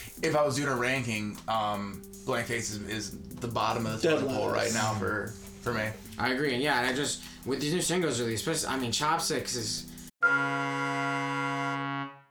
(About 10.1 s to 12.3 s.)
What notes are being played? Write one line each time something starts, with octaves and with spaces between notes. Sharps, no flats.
C#3 B4 F5 F6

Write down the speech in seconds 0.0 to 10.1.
If I was doing a ranking, um, Blank Face is, is the bottom of the Dead totem pole right now for for me. I agree, and yeah, and I just with these new singles released, especially I mean, Chopsticks is